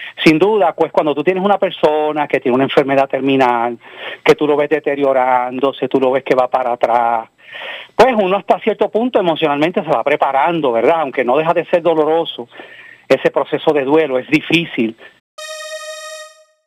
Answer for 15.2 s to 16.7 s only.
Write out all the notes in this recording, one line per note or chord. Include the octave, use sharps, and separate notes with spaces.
D#5 A#6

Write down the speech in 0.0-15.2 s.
sin duda, pues cuando tú tienes una persona que tiene una enfermedad terminal, que tú lo ves deteriorándose, tú lo ves que va para atrás, pues uno hasta cierto punto emocionalmente se va preparando, ¿verdad? Aunque no deja de ser doloroso, ese proceso de duelo es difícil,